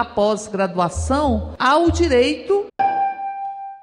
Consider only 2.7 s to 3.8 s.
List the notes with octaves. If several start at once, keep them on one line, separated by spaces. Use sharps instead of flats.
G5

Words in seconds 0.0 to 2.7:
pós-graduação ao direito